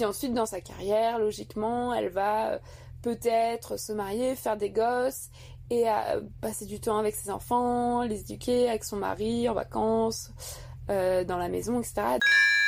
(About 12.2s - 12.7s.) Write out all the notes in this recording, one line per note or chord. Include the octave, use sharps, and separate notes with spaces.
G#6
D7
A6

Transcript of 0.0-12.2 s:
ensuite dans sa carrière, logiquement, elle va euh, peut-être se marier, faire des gosses et passer du temps avec ses enfants, les éduquer avec son mari en vacances, dans la maison, etc.